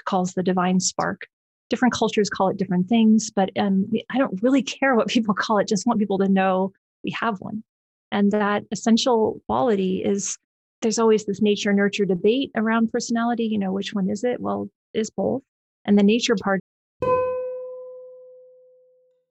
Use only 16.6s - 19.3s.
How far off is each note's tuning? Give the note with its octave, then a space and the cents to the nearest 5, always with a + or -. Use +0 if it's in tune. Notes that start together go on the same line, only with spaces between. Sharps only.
B4 +45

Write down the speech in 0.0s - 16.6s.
calls the divine spark. Different cultures call it different things, but um, I don't really care what people call it, just want people to know we have one. And that essential quality is there's always this nature nurture debate around personality. You know, which one is it? Well, is both. And the nature part